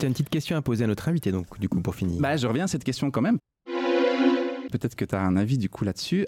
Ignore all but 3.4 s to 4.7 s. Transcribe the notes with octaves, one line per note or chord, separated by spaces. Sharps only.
C4 C#4 F4 B4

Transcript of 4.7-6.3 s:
Peut-être que tu as un avis du coup là-dessus.